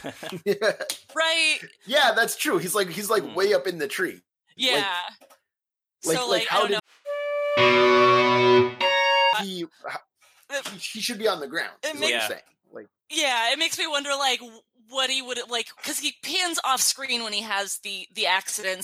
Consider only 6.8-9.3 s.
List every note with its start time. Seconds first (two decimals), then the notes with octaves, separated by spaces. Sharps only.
7.06 D5
7.58 B2
8.81 C#5 A#5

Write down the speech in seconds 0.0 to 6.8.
yeah right? yeah that's true he's like he's like Hmm. way up in the tree Yeah. like so, like, like, how did know.